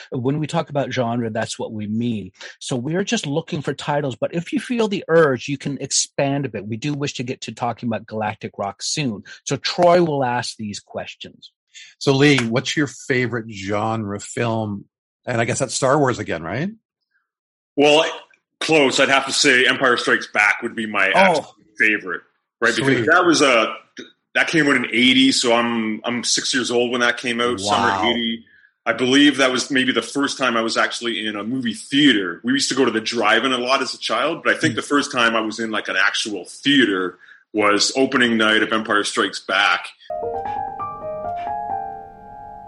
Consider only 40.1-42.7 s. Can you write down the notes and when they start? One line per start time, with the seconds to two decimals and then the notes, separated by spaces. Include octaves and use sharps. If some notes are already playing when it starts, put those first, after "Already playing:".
Already playing: D#5 F5
40.23 A#4
40.34 G5
40.45 G#5
40.56 G5
40.68 G#5
40.79 D6
41.01 D#5
41.24 F5
41.47 G#5
41.70 G5